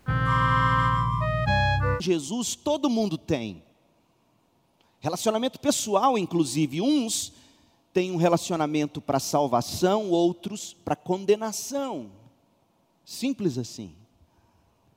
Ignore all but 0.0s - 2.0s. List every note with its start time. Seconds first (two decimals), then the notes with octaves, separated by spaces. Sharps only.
0.08 A#1 C3 D#3 C4
0.25 B5 C6 D6
1.21 D#5
1.46 C2 G2 G3 D5 G#5
1.81 D4 B4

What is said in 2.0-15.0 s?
Jesus todo mundo tem. Relacionamento pessoal, inclusive. Uns têm um relacionamento para salvação, outros para condenação. Simples assim.